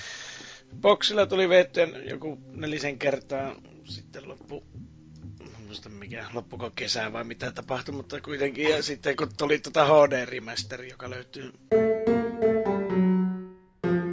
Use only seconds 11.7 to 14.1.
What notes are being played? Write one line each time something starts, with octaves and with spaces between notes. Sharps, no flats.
A3
A#3
A3
G3
F#3
F3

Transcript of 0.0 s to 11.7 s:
boksilla tuli veettyä joku nelisen kertaa. Sitten loppu, muista mikä, loppuko kesää vai mitä tapahtui, mutta kuitenkin. Ja sitten kun tuli tuota HD Remaster, joka löytyy